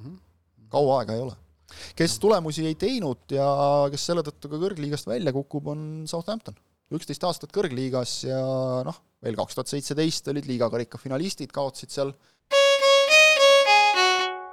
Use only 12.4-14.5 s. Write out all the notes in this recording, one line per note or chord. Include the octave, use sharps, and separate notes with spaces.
C#5
C#5
D#5
C#5
G#4
F#4